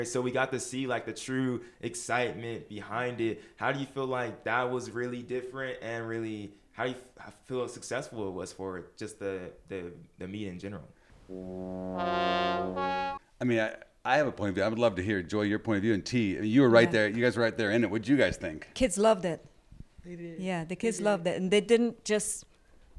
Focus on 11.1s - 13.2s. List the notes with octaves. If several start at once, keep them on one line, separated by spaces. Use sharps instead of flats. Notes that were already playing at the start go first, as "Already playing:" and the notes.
F#2
F3
C#4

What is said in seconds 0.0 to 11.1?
So we got to see like the true excitement behind it. How do you feel like that was really different and really how do you feel successful it was for just the the, the meet in general?